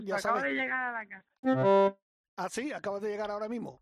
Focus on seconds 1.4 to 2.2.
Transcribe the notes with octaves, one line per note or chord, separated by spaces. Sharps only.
C4
C3
G3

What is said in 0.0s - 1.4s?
Ya Acabo sabes. de llegar a la casa.